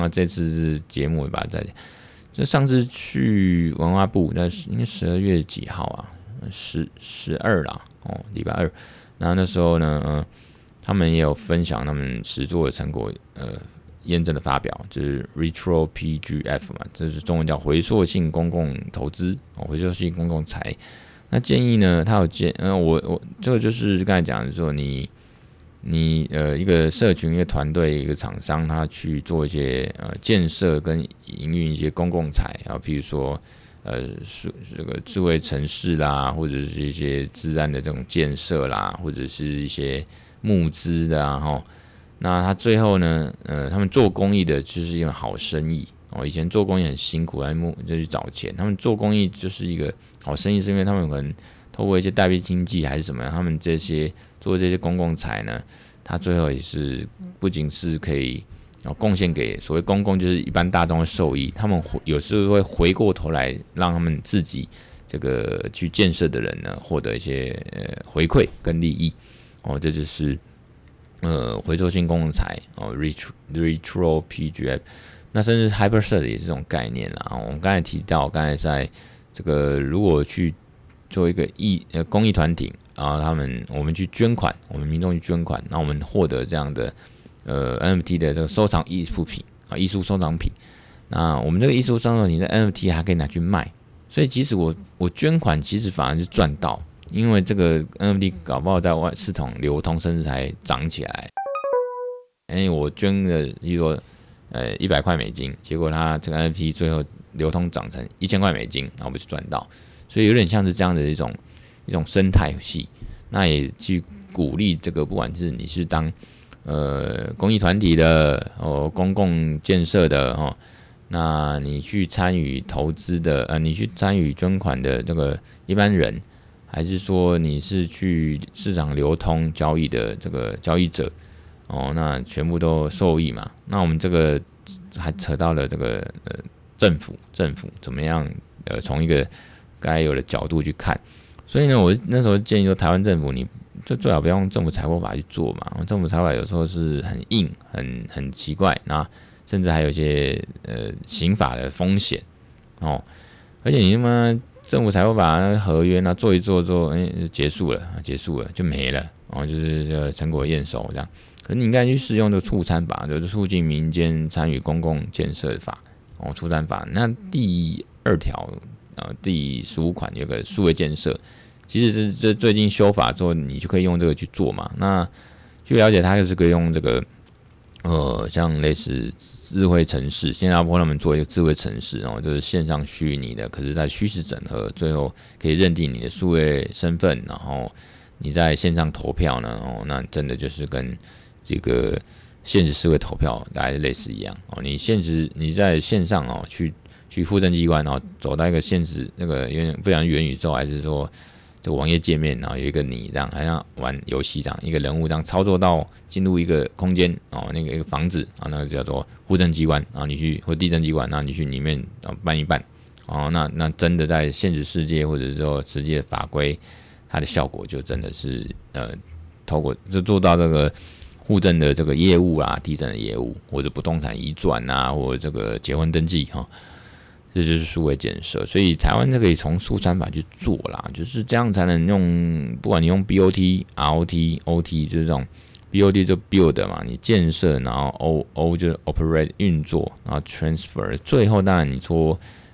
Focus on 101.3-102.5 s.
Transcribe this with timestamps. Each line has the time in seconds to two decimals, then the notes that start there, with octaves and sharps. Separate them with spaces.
101.37 G5
101.46 C#5
101.55 D#6
101.64 C#5
101.73 B4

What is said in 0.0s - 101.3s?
那这次是节目也把它再，就上次去文化部，那是应该十二月几号啊？十十二啦，哦，礼拜二。然后那时候呢，他们也有分享他们实作的成果，呃。验证的发表就是 retro PGF 嘛，这是中文叫回溯性公共投资哦，回溯性公共财。那建议呢，他有建，嗯，我我这个就是刚才讲的说，你你呃一个社群、一个团队、一个厂商，他去做一些呃建设跟营运一些公共财啊，比如说呃是这个智慧城市啦，或者是一些治安的这种建设啦，或者是一些募资的啊，哈。那他最后呢？呃，他们做公益的就是一个好生意哦。以前做公益很辛苦，来募就去找钱。他们做公益就是一个好生意，是因为他们可能透过一些代币经济还是什么，他们这些做这些公共财呢，他最后也是不仅是可以哦贡献给所谓公共，就是一般大众的受益。他们有时候会回过头来让他们自己这个去建设的人呢，获得一些呃回馈跟利益哦。这就是。呃，回收性公共财哦，retro retro PGF，那甚至 HyperCert 也是这种概念啦。我们刚才提到，刚才在这个如果去做一个义呃公益团体，然后他们我们去捐款，我们民众去捐款，那我们获得这样的 呃 NFT 的这个收藏艺术品啊，艺术收藏品。那我们这个艺术收藏品的 NFT 还可以拿去卖，所以即使我我捐款，其实反而是赚到。因为这个 NFT 搞不好在外市场流通，甚至还涨起来。